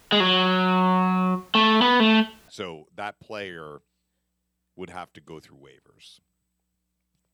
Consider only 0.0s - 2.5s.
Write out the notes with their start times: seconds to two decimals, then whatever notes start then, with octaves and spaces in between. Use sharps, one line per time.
0.12 G#3
0.20 F#3
1.55 A3
1.82 B3
2.00 A3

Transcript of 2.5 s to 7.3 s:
So that player would have to go through waivers